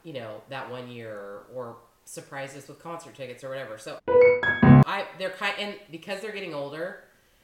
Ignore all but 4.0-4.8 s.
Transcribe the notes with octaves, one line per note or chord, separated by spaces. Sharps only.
B4
C#7
G#6
C#2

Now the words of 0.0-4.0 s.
you know that one year or, or surprised us with concert tickets or whatever so